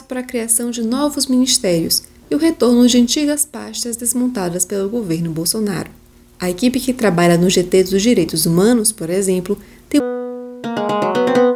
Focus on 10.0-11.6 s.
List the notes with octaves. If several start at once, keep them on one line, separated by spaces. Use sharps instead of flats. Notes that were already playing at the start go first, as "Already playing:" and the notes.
Already playing: B3
A#3
G#3
G#3
F#3
B3
C4
B3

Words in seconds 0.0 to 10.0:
para a criação de novos ministérios e o retorno de antigas pastas desmontadas pelo governo Bolsonaro. A equipe que trabalha no GT dos Direitos Humanos, por exemplo, tem